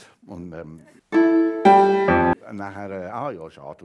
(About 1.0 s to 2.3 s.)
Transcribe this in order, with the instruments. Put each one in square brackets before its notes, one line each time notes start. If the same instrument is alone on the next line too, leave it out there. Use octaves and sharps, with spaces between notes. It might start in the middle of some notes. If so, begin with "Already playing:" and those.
[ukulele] E4 A4
[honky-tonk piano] G3 [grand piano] G5
[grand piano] F2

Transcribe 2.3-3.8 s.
nachher, äh, ah ja, schade.